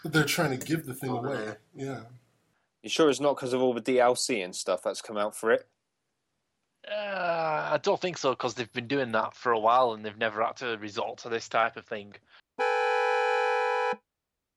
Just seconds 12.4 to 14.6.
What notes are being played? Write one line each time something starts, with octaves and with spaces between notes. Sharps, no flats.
A4 B4 G5 G#5 B5